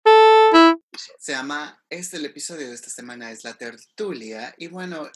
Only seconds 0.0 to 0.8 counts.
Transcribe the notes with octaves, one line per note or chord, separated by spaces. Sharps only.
A4
E4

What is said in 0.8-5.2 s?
episodio? Se llama, este el episodio de esta semana es La Tertulia y bueno,